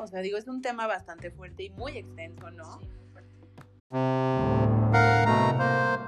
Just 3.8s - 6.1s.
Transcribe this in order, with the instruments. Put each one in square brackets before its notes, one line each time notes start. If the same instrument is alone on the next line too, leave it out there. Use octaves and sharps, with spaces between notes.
[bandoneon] C3
[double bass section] G1 D2 A2
[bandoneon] A#4 F5 F#5
[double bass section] C2 [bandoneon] B2 A3 A#5
[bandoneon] A#3 C5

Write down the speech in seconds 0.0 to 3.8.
o sea, digo, es un tema bastante fuerte y muy extenso, ¿no? Sí, fuerte.